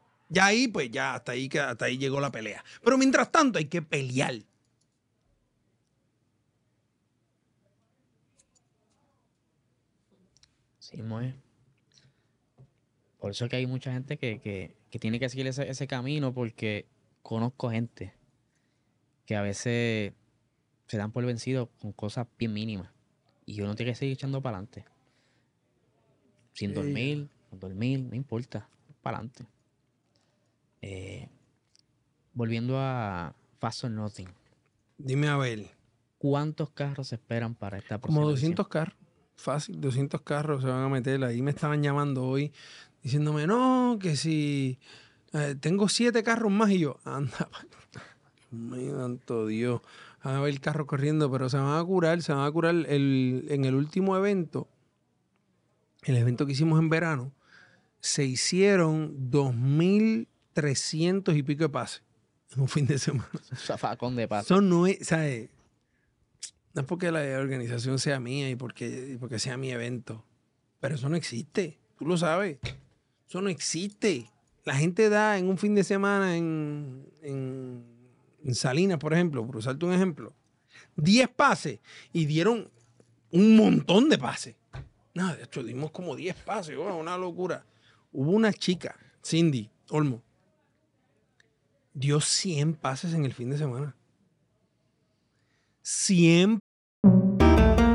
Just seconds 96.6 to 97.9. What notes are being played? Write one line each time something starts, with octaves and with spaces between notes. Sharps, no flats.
B2 F#3 G3
D#2 D#4 E4 G4
A#1 A3
A#3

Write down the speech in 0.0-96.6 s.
Ya ahí, pues ya hasta ahí, hasta ahí llegó la pelea. Pero mientras tanto hay que pelear. Muy. Por eso que hay mucha gente que, que, que tiene que seguir ese, ese camino porque conozco gente que a veces se dan por vencidos con cosas bien mínimas. Y uno tiene que seguir echando para adelante. Sin Sí. dormir, con dormir, no importa. Para adelante. Eh, volviendo a Fast or Nothing. Dime a ver. ¿Cuántos carros se esperan para esta Como próxima 200 carros. Fácil, 200 carros se van a meter. Ahí me estaban llamando hoy diciéndome, no, que si eh, tengo siete carros más y yo, anda, Dios mío, santo Dios. Van a ver el carro corriendo, pero se van a curar, se van a curar el, en el último evento, el evento que hicimos en verano, se hicieron 2.300 y pico de pases en un fin de semana. Zafacón de paso. Eso no es, ¿sabes? No es porque la organización sea mía y porque, porque sea mi evento. Pero eso no existe. Tú lo sabes. Eso no existe. La gente da en un fin de semana en, en, en Salinas, por ejemplo, por usarte un ejemplo, 10 pases y dieron un montón de pases. No, de hecho, dimos como 10 pases. oh, una locura. Hubo una chica, Cindy Olmo, dio 100 pases en el fin de semana. 100